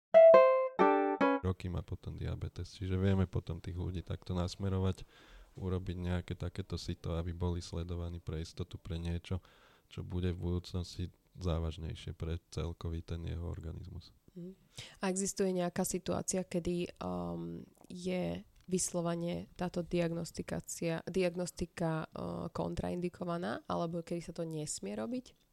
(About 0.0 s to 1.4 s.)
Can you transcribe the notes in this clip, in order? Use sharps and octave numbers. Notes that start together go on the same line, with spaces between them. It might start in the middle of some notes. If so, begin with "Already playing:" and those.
E5 F5
C5
D4 G4 A4
C#4 B4